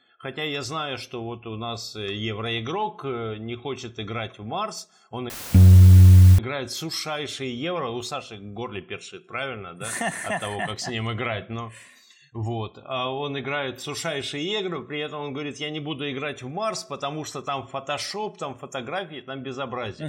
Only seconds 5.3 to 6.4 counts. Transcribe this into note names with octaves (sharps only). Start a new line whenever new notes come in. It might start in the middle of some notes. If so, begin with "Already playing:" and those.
F#2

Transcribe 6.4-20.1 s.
играет сушайший евро, у Саши в горле першит, правильно, да, от того, как с ним играть, но... Вот. А он играет сушайшие игры, при этом он говорит, я не буду играть в Марс, потому что там фотошоп, там фотографии, там безобразие.